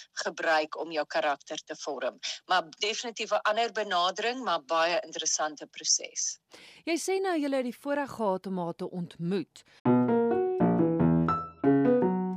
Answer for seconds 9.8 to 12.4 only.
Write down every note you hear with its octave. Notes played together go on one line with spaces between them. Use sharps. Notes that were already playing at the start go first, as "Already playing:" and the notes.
B2
A#3
F#4
A#1
E3
E2
E6
C#3
B3
F#3